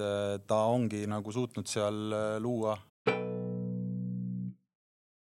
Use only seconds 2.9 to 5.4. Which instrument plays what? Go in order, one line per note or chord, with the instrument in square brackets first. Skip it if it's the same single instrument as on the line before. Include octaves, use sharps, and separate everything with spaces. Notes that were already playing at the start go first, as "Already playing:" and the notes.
[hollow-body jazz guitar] B1 A4 B4 G5